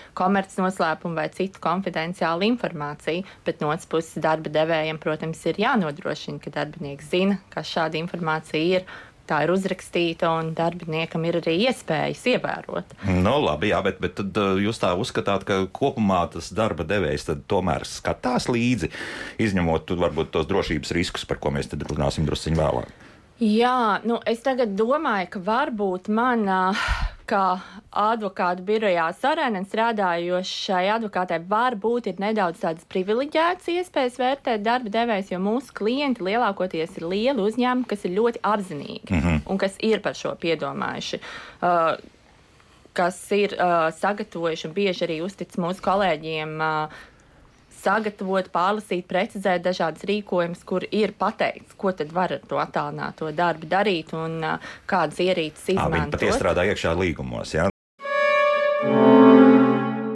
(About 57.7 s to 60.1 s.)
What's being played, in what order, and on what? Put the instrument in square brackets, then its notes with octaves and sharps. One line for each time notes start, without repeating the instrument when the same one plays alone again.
[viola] C#5 D5
[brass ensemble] C3 [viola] A3 C#4